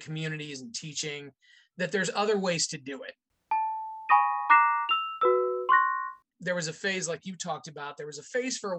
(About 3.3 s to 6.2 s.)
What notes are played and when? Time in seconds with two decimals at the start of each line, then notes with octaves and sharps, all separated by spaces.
3.51 A5
4.09 G#5 B5 C#6 D#6 A#6 D#7
4.50 A#5 D6 F#6 A#6 C7 E7
4.89 E6 F7
5.21 F#4 B4 E6
5.69 C6 C#6 F#6 A#6